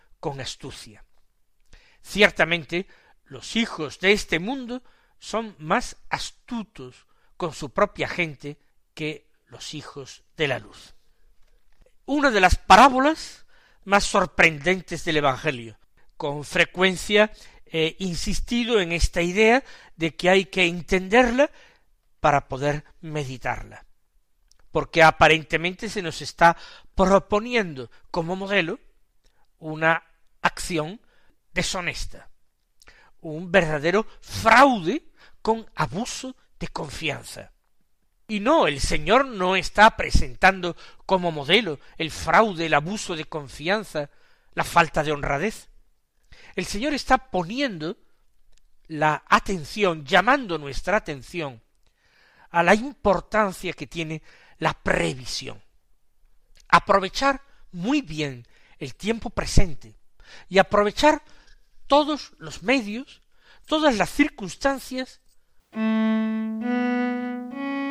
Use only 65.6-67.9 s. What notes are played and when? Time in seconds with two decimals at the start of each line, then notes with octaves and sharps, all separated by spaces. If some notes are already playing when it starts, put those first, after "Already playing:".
65.75 A3
66.63 B3
67.53 C#4